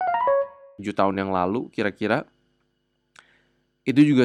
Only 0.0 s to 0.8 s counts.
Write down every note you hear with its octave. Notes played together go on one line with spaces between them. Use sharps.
F#5
F5
A#5
B5
C#5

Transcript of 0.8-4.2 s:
7 tahun yang lalu kira-kira itu juga